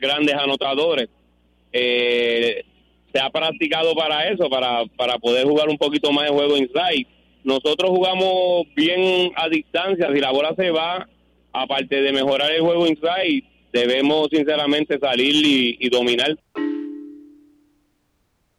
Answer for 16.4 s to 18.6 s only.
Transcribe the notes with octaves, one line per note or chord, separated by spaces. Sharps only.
D4 E4 G#4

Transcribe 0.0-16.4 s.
grandes anotadores. Eh, se ha practicado para eso, para, para poder jugar un poquito más de juego inside. Nosotros jugamos bien a distancia, si la bola se va, aparte de mejorar el juego inside, debemos sinceramente salir y, y dominar.